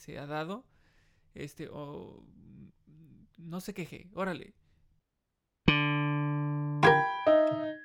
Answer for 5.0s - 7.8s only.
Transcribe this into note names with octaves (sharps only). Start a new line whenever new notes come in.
D3
F4 G4 A#4 G5 B5 G#6
D#4 D#5 E5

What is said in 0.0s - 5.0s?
se ha dado, este, o no se queje, órale,